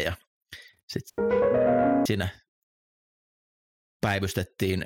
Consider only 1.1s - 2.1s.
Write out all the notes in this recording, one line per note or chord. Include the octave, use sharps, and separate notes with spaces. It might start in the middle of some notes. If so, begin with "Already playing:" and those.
G#3 A#4
G#3 B4
C#5
B2 D#5
B2 F5
C#4 F5